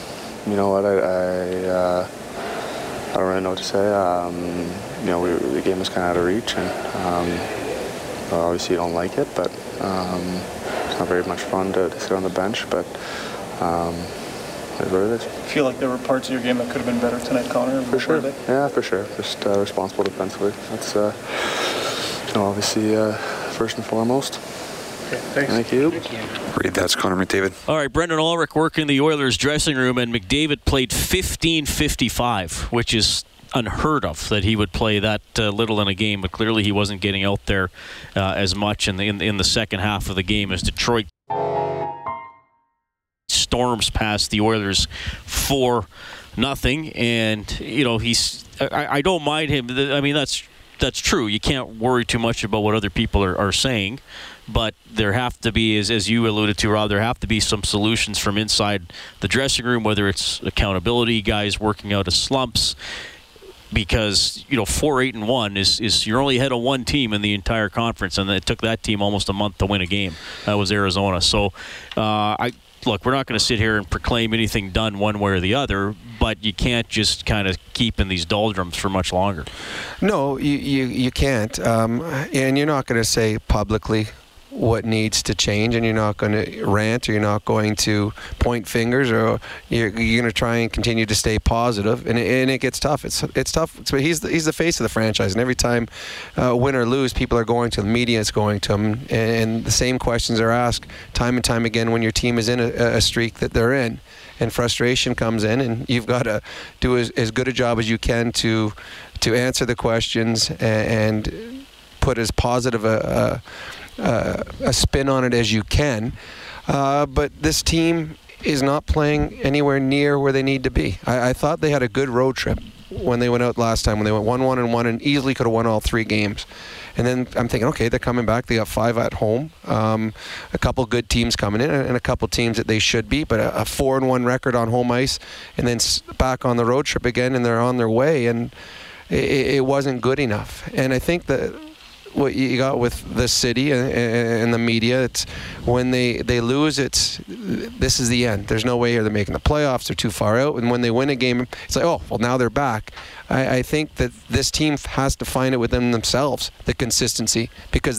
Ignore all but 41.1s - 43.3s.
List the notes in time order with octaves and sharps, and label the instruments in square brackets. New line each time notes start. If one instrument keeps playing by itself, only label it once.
[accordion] F#2 C#3 E3 [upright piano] G5 A5
[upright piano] G#5 A#5
G#5 A#5
A#5 C6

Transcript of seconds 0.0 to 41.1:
you know what? I, I uh, I don't really know what to say. Um, you know, we, the game was kind of out of reach, and um, well, obviously you don't like it, but um, it's not very much fun to, to sit on the bench. But um, it's what it is. Feel like there were parts of your game that could have been better tonight, Connor. For sure. Yeah, for sure. Just uh, responsible defensively. That's uh, you know, obviously uh, first and foremost. Okay, thanks. Thank you. Reed that's Connor McDavid. All right, Brendan Ulrich working the Oilers dressing room, and McDavid played 15:55, which is unheard of that he would play that uh, little in a game. But clearly, he wasn't getting out there uh, as much in the in, in, the second half of the game as Detroit